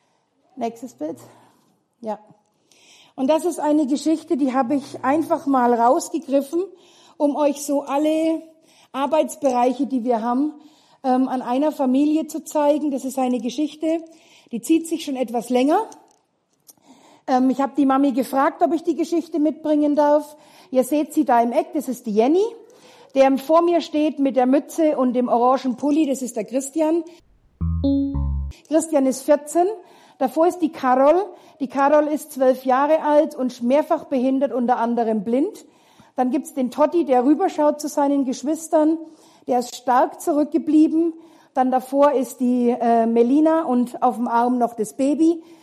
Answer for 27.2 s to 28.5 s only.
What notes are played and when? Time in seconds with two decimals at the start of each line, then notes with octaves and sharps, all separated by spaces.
27.61 E2
27.84 C#4
28.14 C#2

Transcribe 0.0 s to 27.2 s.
Nächstes Bild. Ja. Und das ist eine Geschichte, die habe ich einfach mal rausgegriffen, um euch so alle Arbeitsbereiche, die wir haben, ähm, an einer Familie zu zeigen. Das ist eine Geschichte, die zieht sich schon etwas länger. Ähm, ich habe die Mami gefragt, ob ich die Geschichte mitbringen darf. Ihr seht sie da im Eck, das ist die Jenny. Der vor mir steht mit der Mütze und dem orangen Pulli, das ist der Christian.